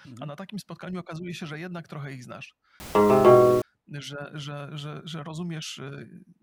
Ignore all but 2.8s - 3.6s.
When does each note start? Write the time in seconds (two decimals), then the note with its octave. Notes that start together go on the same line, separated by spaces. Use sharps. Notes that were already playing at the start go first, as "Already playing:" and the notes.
2.95 G#2
3.10 C3
3.25 B2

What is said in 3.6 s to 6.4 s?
Że, że, że, że rozumiesz, y,